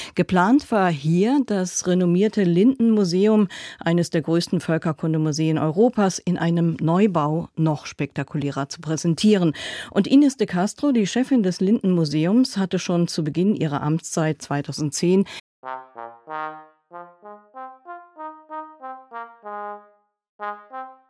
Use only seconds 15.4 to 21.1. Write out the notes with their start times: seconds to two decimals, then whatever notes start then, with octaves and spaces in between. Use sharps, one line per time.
15.64 C3
15.96 A#2
16.28 D#3
16.92 F3
17.24 G#3
17.55 C4
17.86 F4
18.18 D#4
18.50 D#4
18.82 C4
19.13 A#3
19.44 G#3
20.40 G#3
20.72 C4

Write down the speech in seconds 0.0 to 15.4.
Geplant war hier das renommierte Lindenmuseum, eines der größten Völkerkundemuseen Europas, in einem Neubau noch spektakulärer zu präsentieren. Und Ines de Castro, die Chefin des Lindenmuseums, hatte schon zu Beginn ihrer Amtszeit 2010